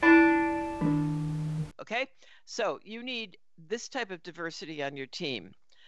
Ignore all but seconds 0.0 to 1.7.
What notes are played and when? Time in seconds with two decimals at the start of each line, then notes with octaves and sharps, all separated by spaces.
0.03 E4 D5 A5 B5
0.81 D#3 D4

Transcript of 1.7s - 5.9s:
Okay? So you need this type of diversity on your team